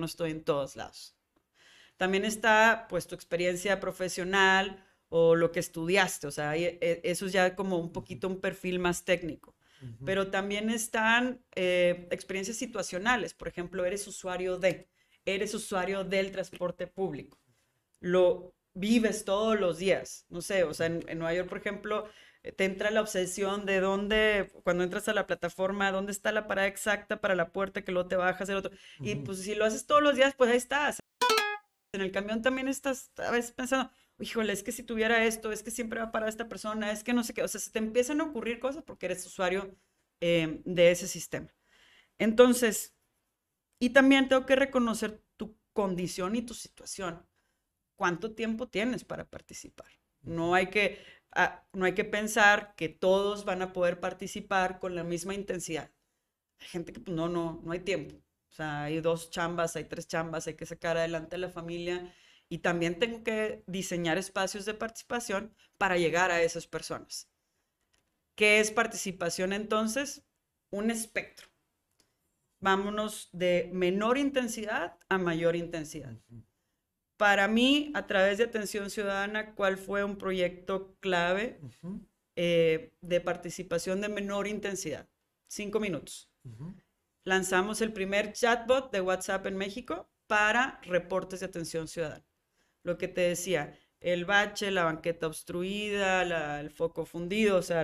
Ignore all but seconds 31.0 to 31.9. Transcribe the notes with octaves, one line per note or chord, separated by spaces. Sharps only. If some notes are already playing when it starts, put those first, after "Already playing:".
B4
A4
G#4